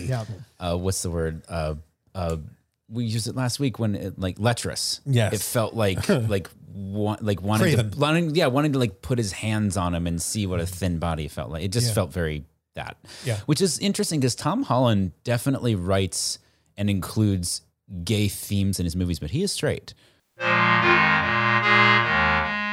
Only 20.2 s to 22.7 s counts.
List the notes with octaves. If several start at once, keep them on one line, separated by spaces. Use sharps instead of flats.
A#2 F3 G#3 C5
F2 D#3 G#3 F4
A#2 G#3
A#2 G#3 G#4
D#2 D#3 G#3
G#3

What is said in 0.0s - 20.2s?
yeah. uh, what's the word? Uh, uh, we used it last week when it, like lecherous. Yes. it felt like like wa- like wanting Craven. to wanting, yeah wanting to like put his hands on him and see what a thin body felt like. It just Yeah. felt very that. Yeah. which is interesting because Tom Holland definitely writes and includes gay themes in his movies, but he is straight.